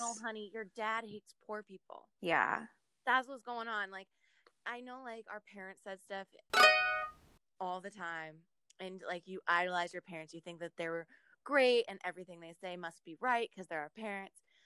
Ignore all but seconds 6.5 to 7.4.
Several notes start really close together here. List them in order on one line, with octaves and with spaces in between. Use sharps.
E6 F#5 D#6 D#5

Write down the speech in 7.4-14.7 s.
all the time, and like, you idolize your parents. You think that they're great, and everything they say must be right because they're our parents.